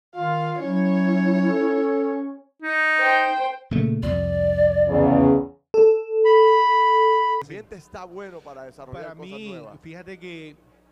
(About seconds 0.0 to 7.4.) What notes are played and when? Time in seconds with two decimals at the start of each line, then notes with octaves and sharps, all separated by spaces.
0.16 D#3 F4 F5
0.59 F#3 C#4 E4 C#5
1.48 A4
2.62 D#4
2.98 C5 G5
3.71 A#2 C#3 A3
4.03 C2 F2 D5
4.87 E2 C#3
5.74 A4
6.25 B5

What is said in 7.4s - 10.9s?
ambiente está bueno para desarrollar Para cosas mí, nuevas. fíjate que